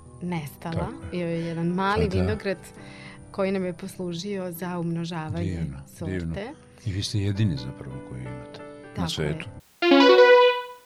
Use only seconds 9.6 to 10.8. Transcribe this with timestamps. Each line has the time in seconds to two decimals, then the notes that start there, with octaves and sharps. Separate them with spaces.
9.82 F4
9.91 C#4
10.00 B4
10.09 F#4
10.18 B4